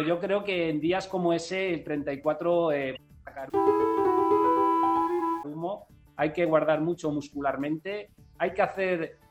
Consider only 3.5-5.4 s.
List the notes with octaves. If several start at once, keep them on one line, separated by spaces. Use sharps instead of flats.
E4 G4
G#4
A4
G4
E4 F#4
G4
G#4
B4
G4
G5
G#5
F4
E4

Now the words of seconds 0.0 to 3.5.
yo creo que en días como ese, el 34, eh, sacar